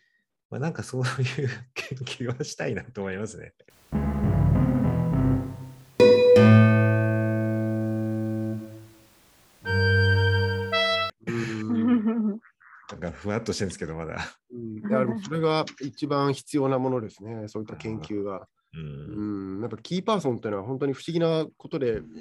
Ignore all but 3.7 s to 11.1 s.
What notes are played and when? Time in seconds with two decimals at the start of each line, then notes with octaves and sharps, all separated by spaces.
3.92 D2 G#3
4.23 A#1 G2 C#3 E3
4.55 G#1 C3 G#3 B3
4.84 E2 B2 E3
5.11 G1 C3
6.00 B4
6.36 A2
9.65 G2 A#4 G6
10.72 E5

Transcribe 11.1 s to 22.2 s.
うんなんかふわっとしてるんですけど、まだ。うん、いやでもそれが一番必要なものですね、そういった研究が。う。うんん、やっぱキーパーソンっていうのは本当に不思議なことで、